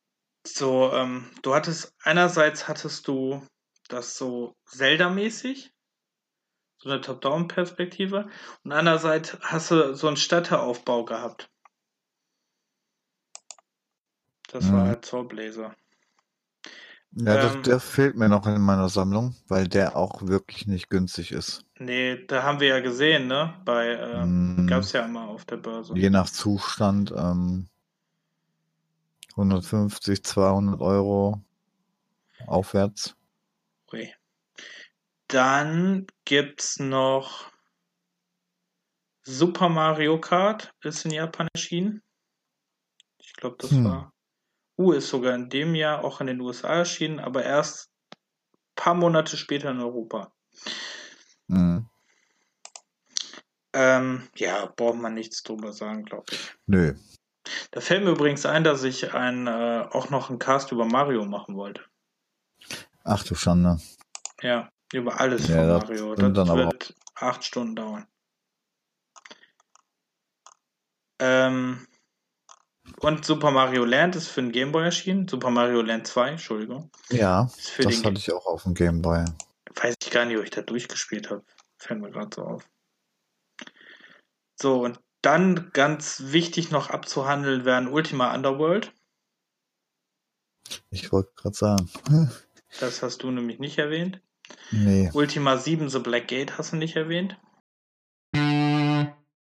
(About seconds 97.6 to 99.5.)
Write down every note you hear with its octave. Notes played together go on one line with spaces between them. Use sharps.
D3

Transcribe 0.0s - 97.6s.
so, ähm, du hattest einerseits hattest du das so Zelda-mäßig, so eine Top-Down-Perspektive, und andererseits hast du so einen Städteaufbau gehabt. Das war Mhm. halt Soul Blazer. Ja, Ähm, das, der fehlt mir noch in meiner Sammlung, weil der auch wirklich nicht günstig ist. Nee, da haben wir ja gesehen, ne? Bei, äh, Mhm. gab's ja immer auf der Börse. Je nach Zustand ähm, 150, 200 Euro aufwärts. Okay. Dann gibt's noch Super Mario Kart, ist in Japan erschienen. Ich glaube, das Hm. war. Uh, ist sogar in dem Jahr auch in den USA erschienen, aber erst paar Monate später in Europa. Mhm. Ähm, ja, braucht man nichts drüber sagen, glaube ich. Nö. Da fällt mir übrigens ein, dass ich ein, äh, auch noch einen Cast über Mario machen wollte. Ach du Schande. Ja, über alles Ja, von das Mario. Das dann aber wird acht Stunden dauern. Ähm, Und Super Mario Land ist für den Gameboy erschienen. Super Mario Land 2, Entschuldigung. Ja, das hatte ich auch auf dem Gameboy. Weiß ich gar nicht, ob ich da durchgespielt habe. Fällt mir gerade so auf. So, und dann ganz wichtig noch abzuhandeln wären Ultima Underworld. Ich wollte gerade sagen. Das hast du nämlich nicht erwähnt. Nee, Ultima 7 The Black Gate hast du nicht erwähnt.